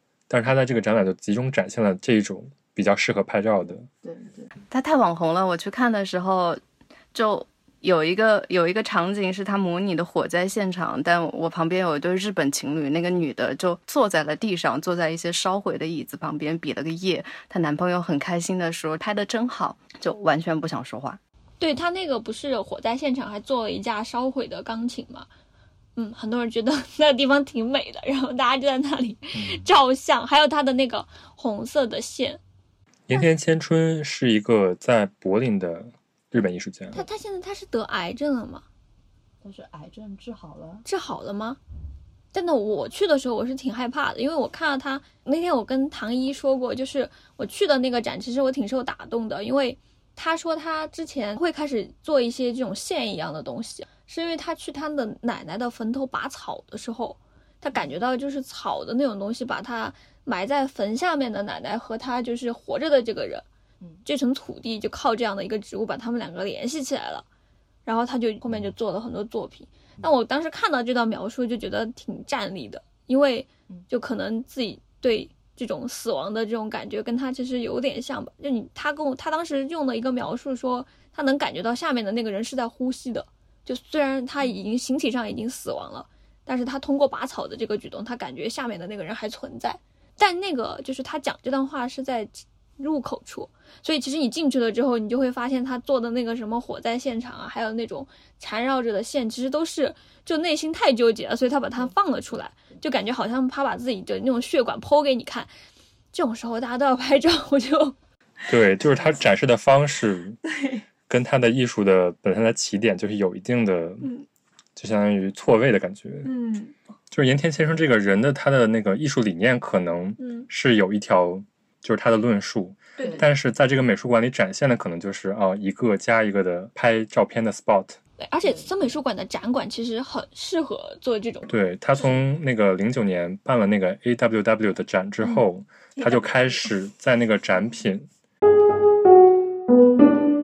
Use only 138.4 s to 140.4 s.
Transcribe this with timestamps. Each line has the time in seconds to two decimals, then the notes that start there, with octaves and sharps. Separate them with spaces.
138.42 G#4
138.69 G#4
139.05 F#4
139.68 B3
139.99 D4